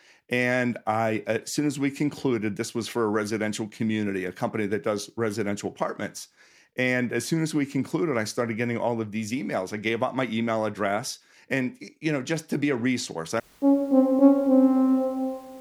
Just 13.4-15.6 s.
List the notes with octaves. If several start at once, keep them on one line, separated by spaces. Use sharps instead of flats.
C#4
C4
C#4
C4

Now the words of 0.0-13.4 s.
and I, as soon as we concluded, this was for a residential community, a company that does residential apartments. And as soon as we concluded, I started getting all of these emails. I gave out my email address and you know just to be a resource i